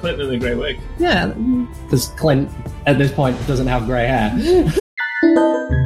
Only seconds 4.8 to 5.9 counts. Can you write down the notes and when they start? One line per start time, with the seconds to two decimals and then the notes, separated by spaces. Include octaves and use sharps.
4.98 A#5 F#6 A6 B6 C7
5.23 D4 E4
5.36 C4 B4 D#5 A5 G6
5.54 B4
5.70 D#2 C3 G#6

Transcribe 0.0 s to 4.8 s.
Clint, in the grey wig. Yeah, because Clint at this point doesn't have grey hair.